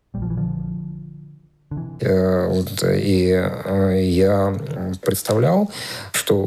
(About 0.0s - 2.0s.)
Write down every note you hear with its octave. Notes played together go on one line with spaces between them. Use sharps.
A#1 A#2 G3
F3
E3
D3 F3
D3
C3 E3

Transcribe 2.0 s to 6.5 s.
э, вот, и э, я представлял, что